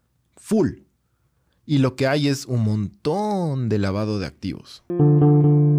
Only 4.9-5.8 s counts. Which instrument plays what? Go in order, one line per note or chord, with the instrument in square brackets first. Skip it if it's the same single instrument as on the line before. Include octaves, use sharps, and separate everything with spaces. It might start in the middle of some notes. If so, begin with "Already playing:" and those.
Already playing: [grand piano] F3
[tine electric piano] D3
D3
D3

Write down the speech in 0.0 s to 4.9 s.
Full. Y lo que hay es un montón de lavado de activos.